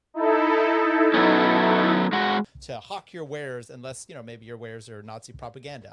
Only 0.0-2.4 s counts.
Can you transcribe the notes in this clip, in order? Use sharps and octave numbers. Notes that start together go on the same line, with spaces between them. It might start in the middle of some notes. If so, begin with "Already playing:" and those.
D#4 E4 A4
F#3 B3 C#4
G#3 F#4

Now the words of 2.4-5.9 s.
to hawk your wares unless you know maybe your wares are nazi propaganda.